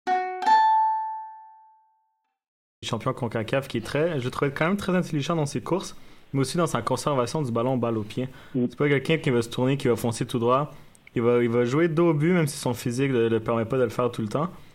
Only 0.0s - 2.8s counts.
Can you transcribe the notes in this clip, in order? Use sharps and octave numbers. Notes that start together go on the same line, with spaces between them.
F#4
G5 A5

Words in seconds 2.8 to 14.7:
Champions contre CACAF qui est très, je le trouvais quand même très intelligent dans ses courses, mais aussi dans sa conservation du ballon balle au pied. Mm. C'est pas quelqu'un qui va se tourner, qui va foncer tout droit. Il va, il va jouer dos au but, même si son physique ne le permet pas de le faire tout le temps.